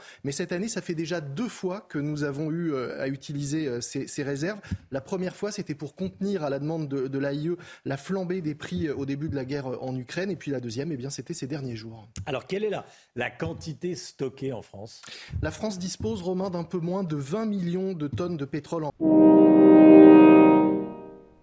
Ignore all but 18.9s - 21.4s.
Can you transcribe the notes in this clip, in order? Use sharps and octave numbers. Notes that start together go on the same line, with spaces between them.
D#2 C3 F#3 G3 D#4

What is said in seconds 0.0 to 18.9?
Mais cette année, ça fait déjà deux fois que nous avons eu euh, à utiliser euh, ces, réserves. La première fois, c'était pour contenir à la demande de, de l'AIE la flambée des prix euh, au début de la guerre en Ukraine. Et puis la deuxième, eh bien, c'était ces derniers jours. Alors, quelle est la, la quantité stockée en France? La France dispose, Romain, d'un peu moins de 20 millions de tonnes de pétrole en